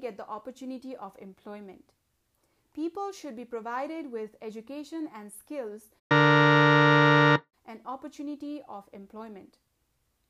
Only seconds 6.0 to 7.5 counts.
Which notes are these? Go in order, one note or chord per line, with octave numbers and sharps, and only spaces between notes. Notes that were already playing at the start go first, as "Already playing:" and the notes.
D3 A#4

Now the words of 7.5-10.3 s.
and opportunity of employment.